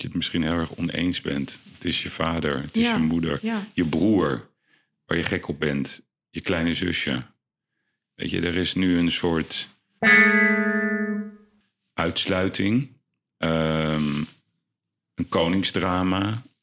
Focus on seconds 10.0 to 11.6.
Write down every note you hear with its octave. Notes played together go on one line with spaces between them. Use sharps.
G#3 A3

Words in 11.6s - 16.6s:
uitsluiting Um, een koningsdrama,